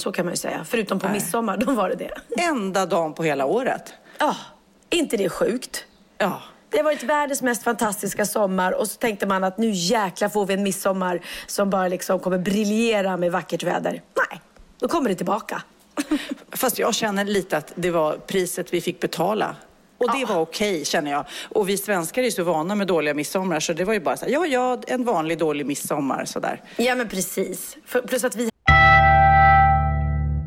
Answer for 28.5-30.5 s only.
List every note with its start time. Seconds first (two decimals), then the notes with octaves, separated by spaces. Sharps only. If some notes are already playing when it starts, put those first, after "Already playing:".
28.68 D2 A2 E3 E5 G5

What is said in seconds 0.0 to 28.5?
så kan man ju säga. Förutom på Nej. midsommar, då var det det. Enda dagen på hela året. Ja, inte det sjukt? Ja. Det har varit världens mest fantastiska sommar och så tänkte man att nu jäklar får vi en midsommar som bara liksom kommer briljera med vackert väder. Nej, då kommer det tillbaka. Fast jag känner lite att det var priset vi fick betala. Och det Ja. var okej känner jag. Och vi svenskar är så vana med dåliga midsommar så det var ju bara så här, ja, ja, en vanlig dålig midsommar sådär. Ja men precis. För, plus att vi